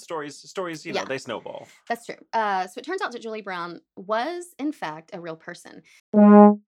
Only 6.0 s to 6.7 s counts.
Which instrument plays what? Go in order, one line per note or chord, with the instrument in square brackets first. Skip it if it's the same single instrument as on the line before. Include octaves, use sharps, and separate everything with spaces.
[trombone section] G#3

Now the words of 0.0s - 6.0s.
Stories, stories, you know, Yeah. they snowball. That's true. Uh, so it turns out that Julie Brown was, in fact, a real person.